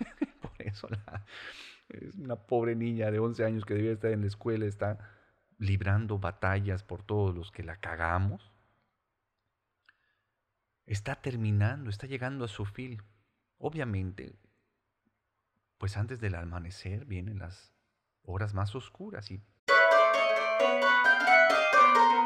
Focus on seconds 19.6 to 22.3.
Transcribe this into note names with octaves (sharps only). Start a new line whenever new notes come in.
E4 B4 C#5
C5 D5
A3
C#5 D#5
A3
C5 D5
B3 B4 C#5
B4 C#5
B3
F5 G5
D4 F5
E5 F#5
G4 D#5 F5
C5 D5
B3
A#4 C5
B3